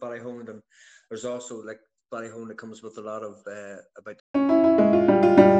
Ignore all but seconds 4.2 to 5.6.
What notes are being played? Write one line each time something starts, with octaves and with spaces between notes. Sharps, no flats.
C#4
E4
E4
G#3
F4
G3
F4
G3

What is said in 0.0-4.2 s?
Ballyholland? And there's also like Ballyholland that comes with a lot of uh, about